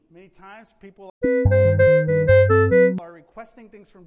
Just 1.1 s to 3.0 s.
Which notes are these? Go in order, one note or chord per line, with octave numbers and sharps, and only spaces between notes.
C4 B4
G2
C5
D#3
C5
D#3
G2 B4
G2 C5
C4 A4
F#3 B4